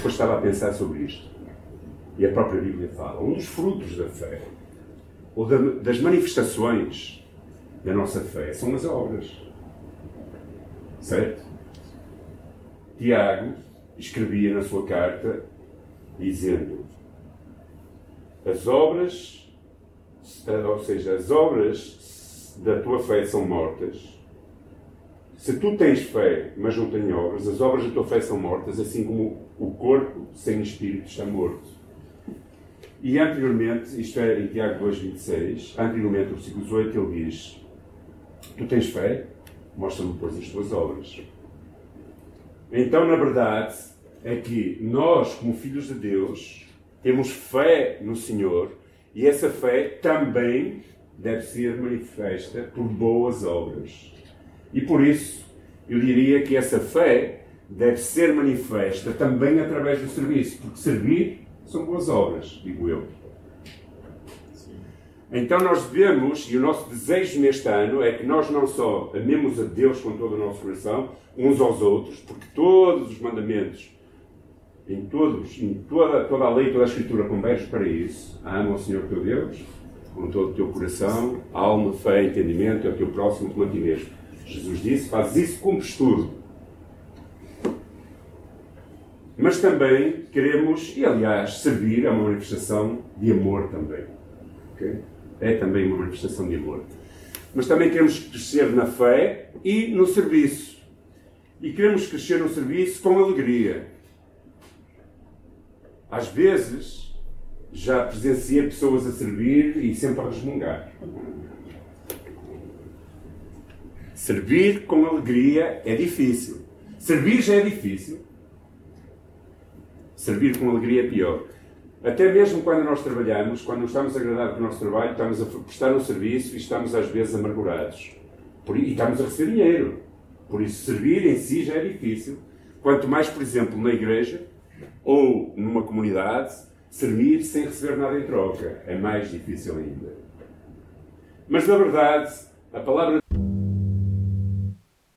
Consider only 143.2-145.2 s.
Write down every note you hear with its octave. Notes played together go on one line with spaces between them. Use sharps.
E2 G2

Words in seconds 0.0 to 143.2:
depois estava a pensar sobre isto. E a própria Bíblia fala. Um dos frutos da fé, ou da, das manifestações da nossa fé, são as obras. Certo? Tiago escrevia na sua carta dizendo as obras, ou seja, as obras da tua fé são mortas. Se tu tens fé, mas não tens obras, as obras da tua fé são mortas, assim como o corpo sem espírito está morto. E anteriormente, isto é em Tiago 2,26, anteriormente, no versículo 18, ele diz: Tu tens fé, mostra-me, pois, as tuas obras. Então, na verdade, é que nós, como filhos de Deus, temos fé no Senhor e essa fé também deve ser manifesta por boas obras. E por isso, eu diria que essa fé deve ser manifesta também através do serviço, porque servir são boas obras, digo eu. Então nós devemos, e o nosso desejo neste ano é que nós não só amemos a Deus com todo o nosso coração, uns aos outros, porque todos os mandamentos em todos, em toda, toda a lei, toda a escritura converge para isso. Ama o Senhor teu Deus com todo o teu coração, alma, fé, entendimento, é o teu próximo como a ti mesmo. Jesus disse, faz isso, cumpres tudo. Mas também queremos, e aliás, servir é uma manifestação de amor também. Okay? É também uma manifestação de amor. Mas também queremos crescer na fé e no serviço. E queremos crescer no serviço com alegria às vezes, já presenciei pessoas a servir e sempre a resmungar. Servir com alegria é difícil. Servir já é difícil. Servir com alegria é pior. Até mesmo quando nós trabalhamos, quando não estamos agradados com o nosso trabalho, estamos a prestar um serviço e estamos às vezes amargurados. e estamos a receber dinheiro. Por isso, servir em si já é difícil. Quanto mais, por exemplo, na igreja, ou numa comunidade, servir sem receber nada em troca. É mais difícil ainda. Mas na verdade, a palavra